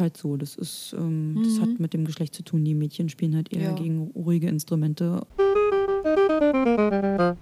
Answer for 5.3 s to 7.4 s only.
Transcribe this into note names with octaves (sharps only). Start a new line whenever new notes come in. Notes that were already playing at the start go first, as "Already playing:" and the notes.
G4
G#4
G4
G4
D#4
G4
D#4
D4
C4
A#3
G#3
G3
G3
F3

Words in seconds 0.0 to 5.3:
halt so. Das ist, ähm, mhm. das hat mit dem Geschlecht zu tun. Die Mädchen spielen halt eher ja. gegen ruhige Instrumente